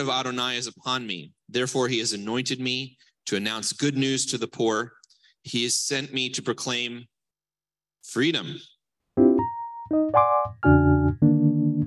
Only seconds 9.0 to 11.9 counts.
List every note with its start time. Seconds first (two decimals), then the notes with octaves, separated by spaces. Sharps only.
9.17 C4 D4 E4 F4 G4
9.39 A#5
9.91 D#4 D#5
10.14 D5 F#5 G#5 C6 D6
10.63 E2 C#3 D4 F#4 G#5 F6
11.22 D3 D#3 A#3 D4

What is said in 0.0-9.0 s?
of Adonai is upon me. Therefore, he has anointed me to announce good news to the poor. He has sent me to proclaim freedom